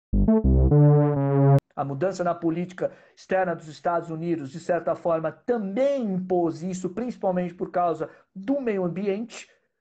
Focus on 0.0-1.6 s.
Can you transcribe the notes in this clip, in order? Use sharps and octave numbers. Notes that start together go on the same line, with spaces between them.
G1
A3
C2
D3
C#3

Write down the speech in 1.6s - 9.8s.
a mudança na política externa dos Estados Unidos, de certa forma, também impôs isso, principalmente por causa do meio ambiente,